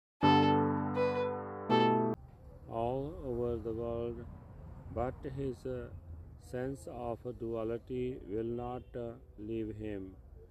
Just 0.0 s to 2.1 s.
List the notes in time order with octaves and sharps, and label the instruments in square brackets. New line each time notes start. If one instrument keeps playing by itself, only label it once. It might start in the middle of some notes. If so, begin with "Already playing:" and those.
[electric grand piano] G2 D3 G3 B3 [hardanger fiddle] A4
[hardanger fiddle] B4
[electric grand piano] B2 A3 E4 G4 [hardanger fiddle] A4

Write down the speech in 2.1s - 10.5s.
all over the world, but his sense of duality will not leave him.